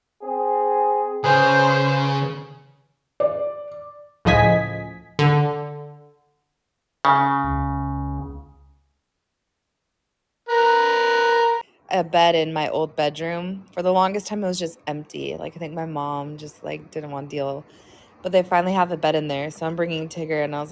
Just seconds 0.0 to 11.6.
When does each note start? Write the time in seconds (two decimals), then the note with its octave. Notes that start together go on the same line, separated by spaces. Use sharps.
0.22 C4 G#4
1.24 C#3 G#4 B4 C5
3.20 D5
4.25 C#2 A2 F3 D#5 G#5 B6
5.19 D3
7.05 C#3
7.44 C#2
10.49 A#4 B4